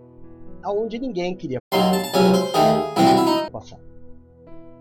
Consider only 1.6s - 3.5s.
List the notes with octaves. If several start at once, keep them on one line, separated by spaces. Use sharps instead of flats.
D#2 D#3 F#3 C6
A5
A5
C#2 C3 F#3 C#4 G#5
C5
D#2 D#3 A3 G#4
C2 C3 E3 C4 E4
F#4
E4
D#4